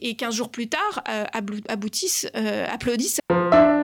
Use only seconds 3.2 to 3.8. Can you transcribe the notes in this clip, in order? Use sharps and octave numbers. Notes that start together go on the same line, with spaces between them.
F3
D4 E5